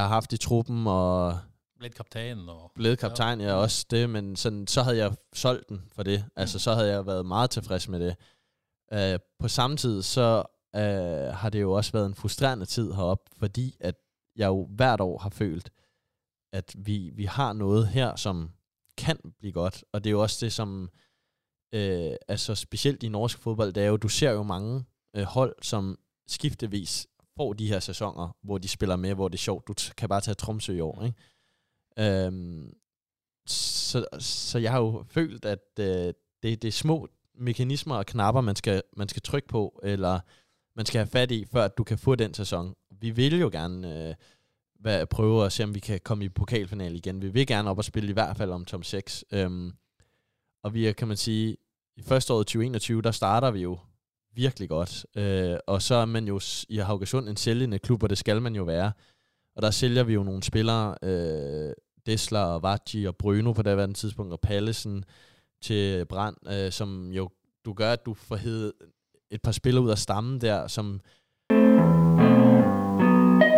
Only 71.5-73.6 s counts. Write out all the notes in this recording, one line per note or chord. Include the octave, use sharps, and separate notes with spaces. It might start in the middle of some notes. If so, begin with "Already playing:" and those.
Already playing: A3 C4
E2
B2 A3 C4
G2
F#3 B3
D#5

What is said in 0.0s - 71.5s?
har haft i truppen, og Blitt kaptein og blevet kaptajn, ja, også det, men sådan, så havde jeg solgt den for det. Altså, så havde jeg været meget tilfreds med det. Uh, på samme tid, så uh, har det jo også været en frustrerende tid heroppe, fordi at jeg jo hvert år har følt, at vi, vi har noget her, som kan blive godt. Og det er jo også det, som øh, altså specielt i norsk fodbold, det er jo, du ser jo mange øh, hold, som skiftevis får de her sæsoner, hvor de spiller med, hvor det er sjovt. Du t- kan bare tage Tromsø i år, ikke? Øhm, så, så jeg har jo følt, at øh, det, det er små mekanismer og knapper, man skal, man skal trykke på, eller man skal have fat i, før at du kan få den sæson. Vi vil jo gerne øh, hvad, prøve at se, om vi kan komme i pokalfinal igen. Vi vil gerne op og spille i hvert fald om tom 6. Øhm, og vi er, kan man sige, i første året 2021, der starter vi jo virkelig godt. Øh, og så er man jo i Haugesund en sælgende klub, og det skal man jo være. Og der sælger vi jo nogle spillere, øh, Dessler og Vaggi og Bruno på daværende tidspunkt, og Pallesen til Brand, øh, som jo du gør, at du får heddet et par spillere ud af stammen der, som